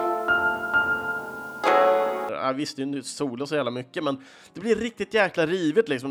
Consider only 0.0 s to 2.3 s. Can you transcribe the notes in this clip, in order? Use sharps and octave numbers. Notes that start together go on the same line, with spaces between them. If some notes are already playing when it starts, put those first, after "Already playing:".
Already playing: A3 F4 A4
F6
F6
F#3 A3 C#4 G#4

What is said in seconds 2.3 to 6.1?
Jag visste ju inte solo så jävla mycket men det blir riktigt jäkla rivet liksom.